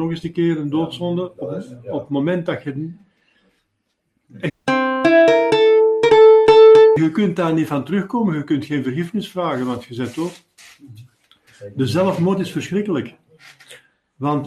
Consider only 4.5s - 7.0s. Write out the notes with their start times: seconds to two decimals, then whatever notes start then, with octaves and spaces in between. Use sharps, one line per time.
4.68 C4
5.04 E4
5.28 A#4
5.52 A4
6.03 A#4
6.11 A4
6.48 A4
6.75 A4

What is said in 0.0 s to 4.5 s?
nog eens een keer een doodzonde. Op het moment dat je... En